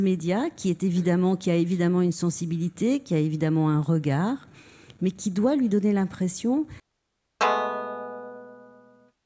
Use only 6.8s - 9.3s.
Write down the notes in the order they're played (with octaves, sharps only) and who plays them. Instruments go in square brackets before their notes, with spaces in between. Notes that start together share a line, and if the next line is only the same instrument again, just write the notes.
[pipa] B2 G#3 A3 B3